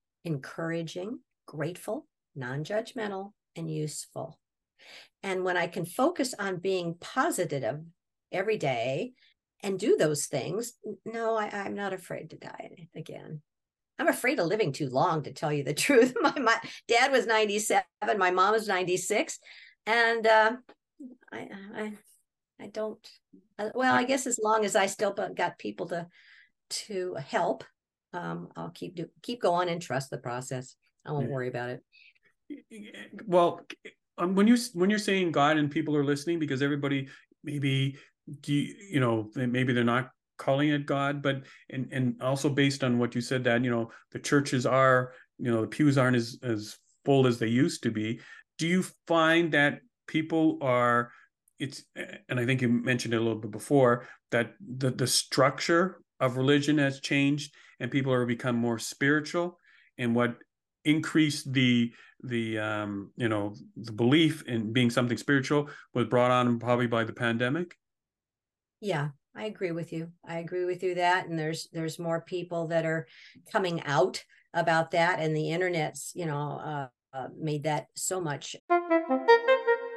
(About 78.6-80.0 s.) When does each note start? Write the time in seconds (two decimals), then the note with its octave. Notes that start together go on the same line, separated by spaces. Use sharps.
78.70 F4
78.90 E4
79.09 C4
79.28 A#4
79.48 C5
79.67 A#4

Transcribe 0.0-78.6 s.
encouraging, grateful, non judgmental, and useful. And when I can focus on being positive every day and do those things, no, I, am not afraid to die again. I'm afraid of living too long, to tell you the truth. My, my dad was 97, my mom was 96, and uh, I, I, I don't. Uh, well, I guess as long as I still got people to to help, um, I'll keep do, keep going and trust the process. I won't worry about it. Well, um, when you when you're saying God and people are listening, because everybody maybe you, you know maybe they're not calling it God, but and and also based on what you said that you know the churches are you know the pews aren't as as full as they used to be. Do you find that people are it's and I think you mentioned it a little bit before that the the structure of religion has changed and people are become more spiritual and what increased the the um you know the belief in being something spiritual was brought on probably by the pandemic? Yeah i agree with you. I agree with you that and there's there's more people that are coming out about that and the internet's you know uh, uh, made that so much